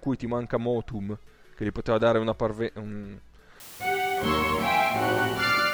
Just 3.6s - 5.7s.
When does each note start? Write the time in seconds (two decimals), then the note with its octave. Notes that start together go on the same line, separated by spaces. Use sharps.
3.84 G4 F#5
4.23 D#2 A#4 C#5 C6 E6
4.61 E5 F5 G5 G#5 C6
4.97 G#1 A2 F#4 G4 F#6
5.39 D5 D6 F6 F#6 A6 C7